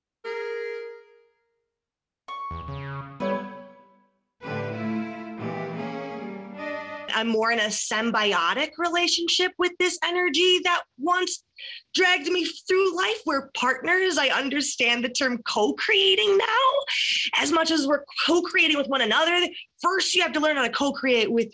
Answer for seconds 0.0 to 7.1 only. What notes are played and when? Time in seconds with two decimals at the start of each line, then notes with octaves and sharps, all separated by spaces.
0.24 G#4 A#4
2.28 C#6
2.51 E2
2.68 C#3
3.20 G3 A3 B3 E4 B4 C#5
4.41 A2 D3 G4 B4
4.71 A3 E4 F4
5.37 A#2 E3 G#3 B3 G4
5.74 A#3 C#4 G#4
6.17 G3 A#3
6.55 D4 D#5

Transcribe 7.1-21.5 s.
I'm more in a symbiotic relationship with this energy that once dragged me through life. We're partners. I understand the term co-creating now. As much as we're co-creating with one another first you have to learn how to co-create with